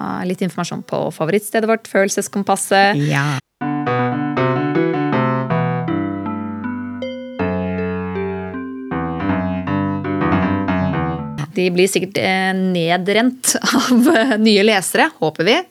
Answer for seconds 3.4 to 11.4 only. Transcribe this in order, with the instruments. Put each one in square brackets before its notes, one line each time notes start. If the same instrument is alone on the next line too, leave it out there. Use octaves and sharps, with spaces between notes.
[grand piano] D3 [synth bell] B3
[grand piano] B2
[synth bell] B3
[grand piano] D3
[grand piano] C3 [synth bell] F#4
[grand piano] D3
[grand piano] E3 [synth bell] F#4
[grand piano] D3
[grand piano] C3 [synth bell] A3
[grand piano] B2 [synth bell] E3
[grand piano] G2 [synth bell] E4
[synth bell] A3
B3
C5
[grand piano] F#2 [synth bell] A4
[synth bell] A4
G4
C4
[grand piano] E2 [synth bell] C4
[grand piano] G2
[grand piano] F#2 [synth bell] C4
[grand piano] G2 [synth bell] D3
[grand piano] G2 [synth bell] F#4
[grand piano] E2
F#2
[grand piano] G2 [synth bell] C4
[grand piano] F#2
[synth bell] D3
[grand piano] E2
[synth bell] A3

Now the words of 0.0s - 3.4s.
litt informasjon på favorittstedet vårt, Følelseskompasset. Ja.